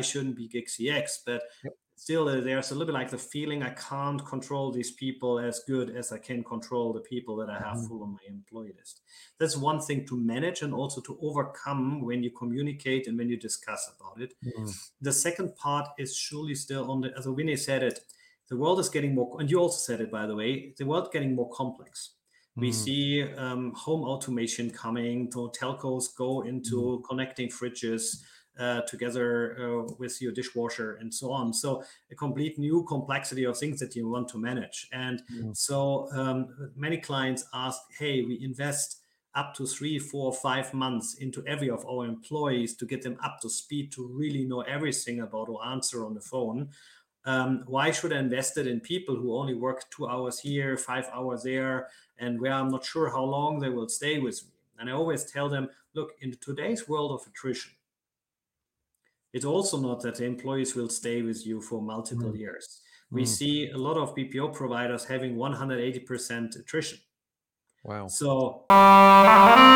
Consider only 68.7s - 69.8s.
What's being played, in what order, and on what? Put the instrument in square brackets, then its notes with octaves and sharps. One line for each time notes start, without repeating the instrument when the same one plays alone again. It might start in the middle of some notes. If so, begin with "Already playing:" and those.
Already playing: [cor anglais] G3
G3
A3
G3
A#3
C4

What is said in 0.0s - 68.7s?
shouldn't be GigCX? But yep still uh, there's a little bit like the feeling I can't control these people as good as I can control the people that I have mm-hmm. full on my employee list. That's one thing to manage and also to overcome when you communicate and when you discuss about it. Mm-hmm. The second part is surely still on the as Winnie said it, the world is getting more and you also said it by the way, the world getting more complex. We mm. see um, home automation coming. To telcos go into mm. connecting fridges, uh, together uh, with your dishwasher and so on. So a complete new complexity of things that you want to manage. And mm. so um, many clients ask, hey, we invest up to three, four, five months into every of our employees to get them up to speed to really know everything about or answer on the phone. Um, why should I invest it in people who only work two hours here, five hours there, and where I'm not sure how long they will stay with me? And I always tell them, look, in today's world of attrition, it's also not that the employees will stay with you for multiple mm. years. We mm. see a lot of BPO providers having 180% attrition. Wow. So